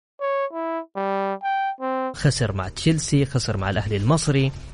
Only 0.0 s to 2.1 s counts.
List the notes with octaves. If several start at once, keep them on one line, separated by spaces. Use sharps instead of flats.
C#5
E4
G3
G5
C4